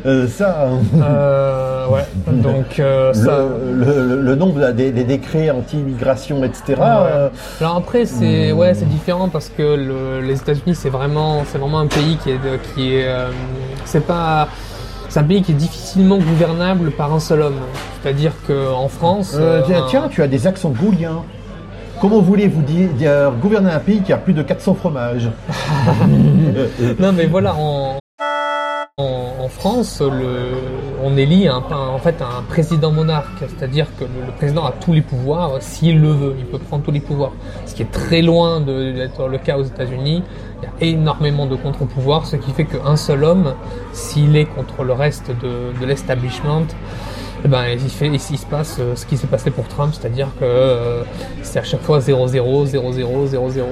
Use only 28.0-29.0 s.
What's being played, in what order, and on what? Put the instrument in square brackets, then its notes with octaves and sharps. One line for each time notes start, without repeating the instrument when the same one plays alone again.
[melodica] D4 E5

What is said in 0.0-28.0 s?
euh, ça, Euh, ouais, donc euh, le, ça. le- le nombre des, des décrets anti-immigration, etc. Ouais. euh, Alors après, c'est ouais, c'est différent parce que le- les États-Unis, c'est vraiment, c'est vraiment un pays qui est, qui est, euh, c'est pas, c'est un pays qui est gouvernable par un seul homme. C'est-à-dire que en France, euh, euh, tiens, un- tiens, tu as des accents gauliens. Comment voulez-vous dire, dire- gouverner un pays qui a plus de 400 fromages? Non, mais voilà, en,